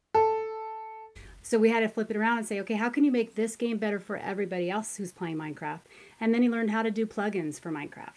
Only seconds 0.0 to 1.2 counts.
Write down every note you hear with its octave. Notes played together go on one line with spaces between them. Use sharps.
A4